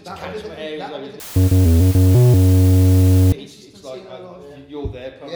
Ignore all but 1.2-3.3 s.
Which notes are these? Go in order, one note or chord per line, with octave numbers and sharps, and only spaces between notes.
F#2
F#2
E2
F#2
F#2
B2
F#2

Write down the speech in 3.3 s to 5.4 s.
It's, it's like consistency in her uh, life. you're there, probably.